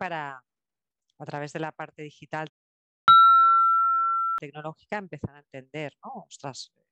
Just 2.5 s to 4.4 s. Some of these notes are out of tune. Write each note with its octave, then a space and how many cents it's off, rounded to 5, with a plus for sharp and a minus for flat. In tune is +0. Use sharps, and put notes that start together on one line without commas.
E6 +40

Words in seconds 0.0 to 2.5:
para, a través de la parte digital